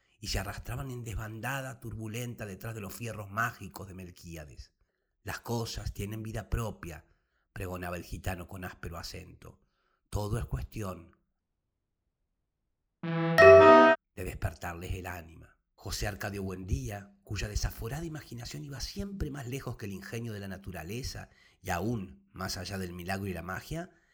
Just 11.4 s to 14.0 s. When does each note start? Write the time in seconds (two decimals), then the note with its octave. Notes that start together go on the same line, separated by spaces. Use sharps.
13.03 E3
13.38 F#2 G4 E5 A#6
13.61 B3 D#4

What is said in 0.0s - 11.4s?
y se arrastraban en desbandada turbulenta detrás de los fierros mágicos de Melquíades. Las cosas tienen vida propia, pregonaba el gitano con áspero acento. Todo es cuestión